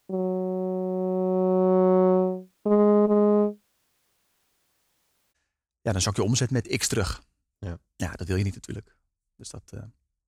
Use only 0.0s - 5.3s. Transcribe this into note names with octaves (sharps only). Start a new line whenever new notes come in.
F#3
G#3
G#3